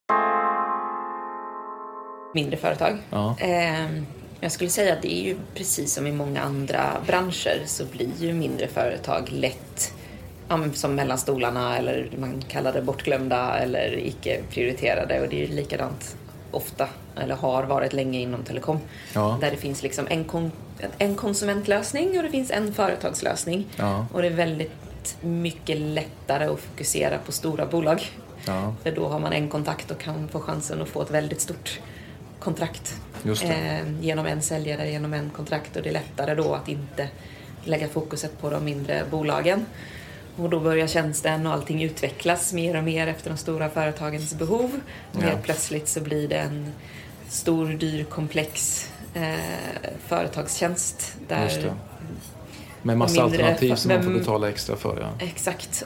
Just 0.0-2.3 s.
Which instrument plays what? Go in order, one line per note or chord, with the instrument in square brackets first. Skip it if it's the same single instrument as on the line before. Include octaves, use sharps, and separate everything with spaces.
[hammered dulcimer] G#3 A3 C4 F4